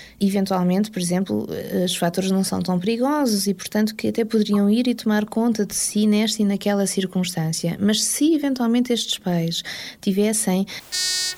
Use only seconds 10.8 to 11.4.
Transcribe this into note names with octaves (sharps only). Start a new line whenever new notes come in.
F#4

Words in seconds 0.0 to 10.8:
eventualmente, por exemplo, os fatores não são tão perigosos e, portanto, que até poderiam ir e tomar conta de si nesta e naquela circunstância. Mas se, eventualmente, estes pais tivessem